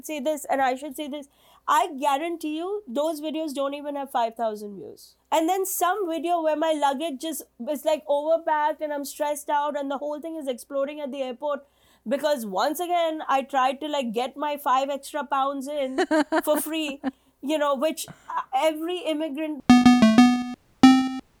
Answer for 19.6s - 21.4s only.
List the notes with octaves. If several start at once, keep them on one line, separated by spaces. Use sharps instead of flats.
B3
B3
A3
B3
C4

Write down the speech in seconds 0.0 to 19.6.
say this, and I should say this. I guarantee you, those videos don't even have 5,000 views. And then some video where my luggage just is like overpacked and I'm stressed out, and the whole thing is exploding at the airport because once again, I tried to like get my five extra pounds in for free. You know, which uh, every immigrant